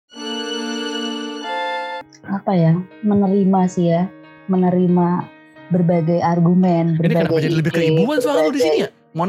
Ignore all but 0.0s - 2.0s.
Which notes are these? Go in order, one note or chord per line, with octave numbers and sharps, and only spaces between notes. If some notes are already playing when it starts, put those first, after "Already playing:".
A#3 D4 A4 F#6
C5 F5 A5